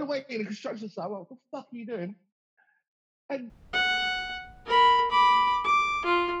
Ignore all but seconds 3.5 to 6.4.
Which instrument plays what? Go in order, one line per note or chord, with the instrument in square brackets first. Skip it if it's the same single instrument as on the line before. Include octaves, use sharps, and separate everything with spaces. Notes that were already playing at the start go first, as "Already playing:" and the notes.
[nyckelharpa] F#5
A#4 B5
B5 D6
D6
F4